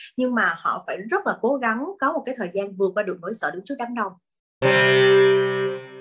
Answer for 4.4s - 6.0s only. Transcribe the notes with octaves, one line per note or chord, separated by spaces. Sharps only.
C3 G3